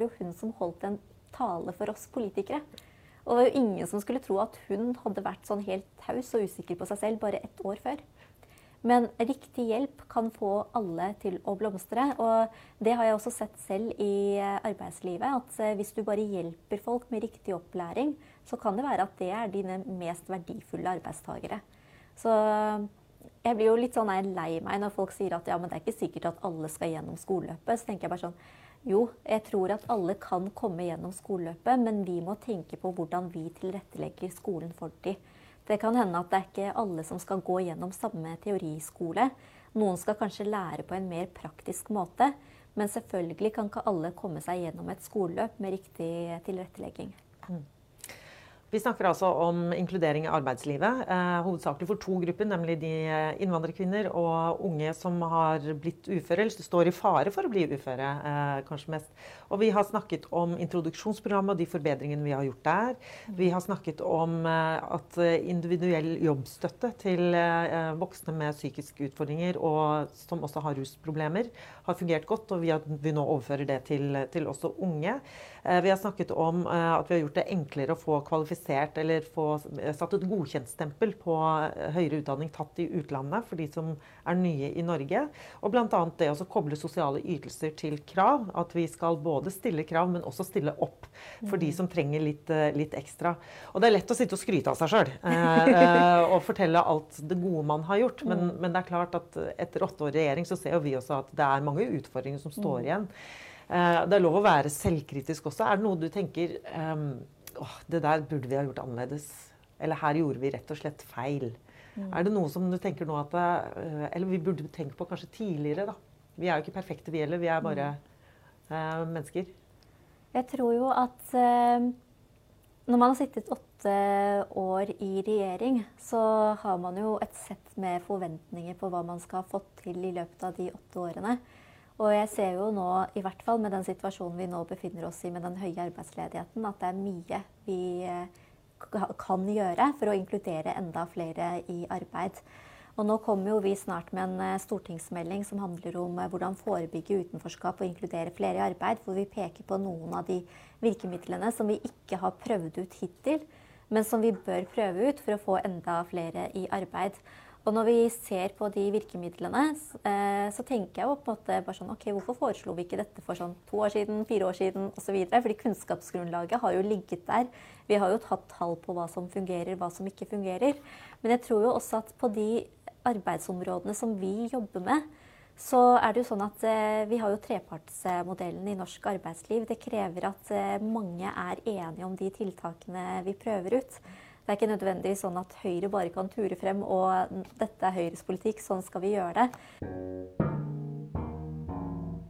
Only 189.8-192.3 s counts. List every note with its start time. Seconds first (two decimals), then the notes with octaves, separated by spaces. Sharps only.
189.82 F#2
190.39 D3 G#3 A#3
191.14 D#2 D#3 G#3 A#3
191.68 A1 F#2 A#2